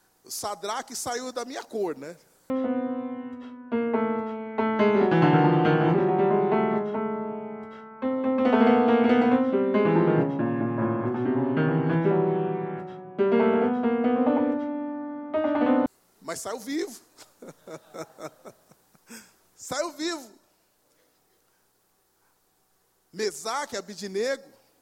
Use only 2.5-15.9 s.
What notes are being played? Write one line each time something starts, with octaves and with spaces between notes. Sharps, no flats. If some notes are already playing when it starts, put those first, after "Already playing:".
Already playing: C4
B3
A#3
A3
A3
G#3
G3
F#3
E3
D3
D#3
F3
D#3
E3
F3
G3
F#3
F#3
G3
G#3
A3
G#3
A3
C4
C4
C4
B3
A3
A#3
B3
A#3
A#3
B3
B3
C4
G3
G#3
E3
F3
D#3
C#3
A#2
A#2
A2
A#2
B2
B2
C3
C#3
D#3
E3
E3
G3
F#3
G3
A#3
A3
A#3
B3
A#3
B3
C4
D4
D4
D#4
D4
D4
B3
C4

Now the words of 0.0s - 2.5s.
Sadraque saiu da minha cor, né?